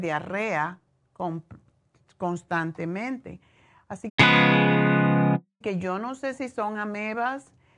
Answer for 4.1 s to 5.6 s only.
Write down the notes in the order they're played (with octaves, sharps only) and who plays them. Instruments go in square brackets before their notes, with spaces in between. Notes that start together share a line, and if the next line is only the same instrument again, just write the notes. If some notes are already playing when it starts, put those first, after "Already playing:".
[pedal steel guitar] C#3 F3 G#3 B3 B4